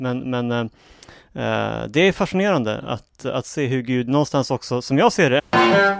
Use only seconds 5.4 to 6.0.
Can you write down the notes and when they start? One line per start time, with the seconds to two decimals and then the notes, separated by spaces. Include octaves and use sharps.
5.53 A2
5.72 G3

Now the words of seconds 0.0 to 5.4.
Men, men eh, eh, det är fascinerande att, att se hur Gud någonstans också, som jag ser det,